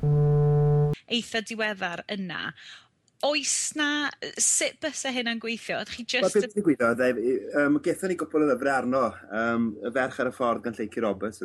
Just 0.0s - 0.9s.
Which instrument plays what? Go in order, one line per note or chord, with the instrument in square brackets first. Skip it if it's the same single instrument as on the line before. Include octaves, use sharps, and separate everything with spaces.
[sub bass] D3